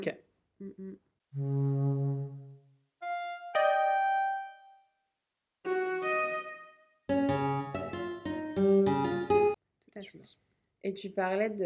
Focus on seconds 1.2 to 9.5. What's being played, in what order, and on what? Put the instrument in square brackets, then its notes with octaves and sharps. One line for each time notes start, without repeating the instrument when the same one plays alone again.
[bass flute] C#3
[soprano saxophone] F5
[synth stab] D5 D#5 G6 [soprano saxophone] G5
[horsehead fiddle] F#4
D#5
[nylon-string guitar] C#4
C#3
E5
F4
D#4
G3
C#3
F4
G#4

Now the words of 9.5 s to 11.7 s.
Tout à fait. Et tu parlais